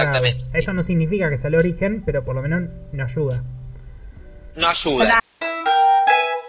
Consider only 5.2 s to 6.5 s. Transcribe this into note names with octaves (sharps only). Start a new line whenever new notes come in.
E4
A#4 G5
B4 E5 G#5